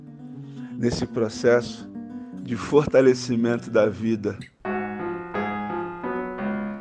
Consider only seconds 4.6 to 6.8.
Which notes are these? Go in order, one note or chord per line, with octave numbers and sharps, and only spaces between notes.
G#2 F#4
F3
G#2 G#4
F3
F#3 B3
C#2